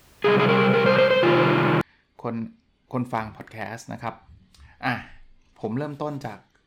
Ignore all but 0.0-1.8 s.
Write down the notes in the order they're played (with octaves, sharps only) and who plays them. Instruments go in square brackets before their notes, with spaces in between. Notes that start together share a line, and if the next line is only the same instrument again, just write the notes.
[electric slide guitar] C3 G3 G#4
G#4
A#4
A#4
C5
C5
C5
C3 D#3 G3 F4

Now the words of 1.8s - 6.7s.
คนคนฟังพอดแคสต์นะครับอะผมเริ่มต้นจาก